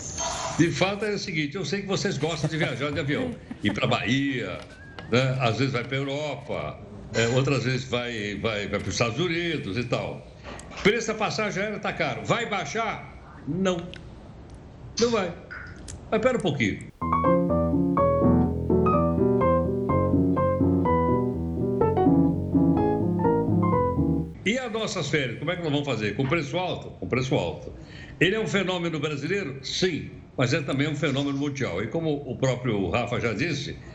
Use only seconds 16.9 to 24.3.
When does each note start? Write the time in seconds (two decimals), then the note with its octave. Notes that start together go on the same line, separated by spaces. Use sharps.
17.01 E2 C6
17.12 C#6
17.24 C#3 F3 C5 C6
17.49 E2 D5 D6
17.73 C#3 F3
17.97 E1 C#5 C#6
18.21 E2 B2 F#3 A3
18.45 E1
18.70 E2 B2 F#3 A3
18.86 D#6
18.93 E2 D5 D6
19.18 B2 G3
19.41 E2 C5 C6
19.65 B2 G3
19.89 F#1 C5 C6
20.13 F#2 C#3 F3
20.36 F#1 C5 C6
20.60 F#2 C#3 F3
20.85 E2 B4 B5
21.08 B2 G3
21.33 E2
21.57 B2 G3
21.80 F#1 A4 A5
21.97 F#4 F#5
22.04 F2 C#3 E3
22.28 F#1
22.52 F2 C#3 E3
22.76 A1 G#4 G#5
23.00 G#2 F3
23.19 A5
23.24 A1 A#4 A#5
23.48 G#2 F3
23.63 C6
23.72 F1 B4 B5
23.96 D#2 C#3 E3